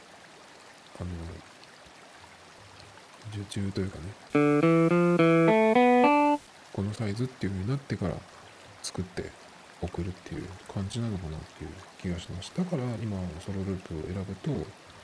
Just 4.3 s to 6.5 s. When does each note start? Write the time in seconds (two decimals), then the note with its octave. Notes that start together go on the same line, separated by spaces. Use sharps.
4.35 D3
4.63 E3
4.91 F3
5.19 E3
5.48 A3
5.75 B3
6.04 D4